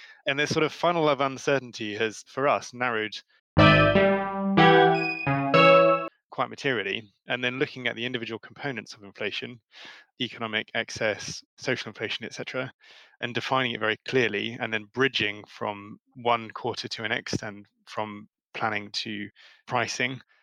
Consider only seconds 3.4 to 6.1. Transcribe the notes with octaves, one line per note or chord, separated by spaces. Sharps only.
G#1 G#2 D5 E5 G6 D#7
G3
E3 G4 F#5 G#6
D#7
C#3
E3 C#5 E6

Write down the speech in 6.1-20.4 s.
quite materially. And then looking at the individual components of inflation, economic excess, social inflation, etc., and defining it very clearly, and then bridging from one quarter to the next and from planning to pricing,